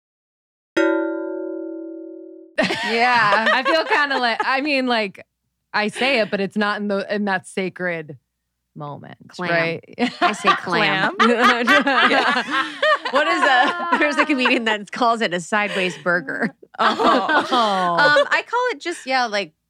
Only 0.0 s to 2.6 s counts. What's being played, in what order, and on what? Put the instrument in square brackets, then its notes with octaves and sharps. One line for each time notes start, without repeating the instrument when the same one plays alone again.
[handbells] E4 F#4 C#5 D5 F6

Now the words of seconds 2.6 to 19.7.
yeah. I feel kind of like I mean, like I say it, but it's not in the in that sacred moment. Clam. Right. I say clam. what is a there's a comedian that calls it a sideways burger. Oh, Um, I call it just yeah, like